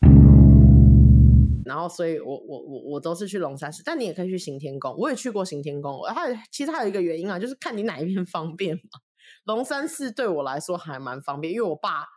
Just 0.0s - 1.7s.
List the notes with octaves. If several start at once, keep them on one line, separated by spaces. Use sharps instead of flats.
D#1 C#2